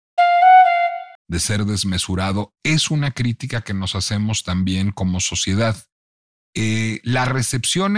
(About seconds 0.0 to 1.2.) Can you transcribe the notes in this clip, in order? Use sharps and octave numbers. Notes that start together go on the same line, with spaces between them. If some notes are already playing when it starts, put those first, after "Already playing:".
F5
F#5
F5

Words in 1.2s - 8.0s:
de ser desmesurado, es una crítica que nos hacemos también como sociedad. Eh, la recepción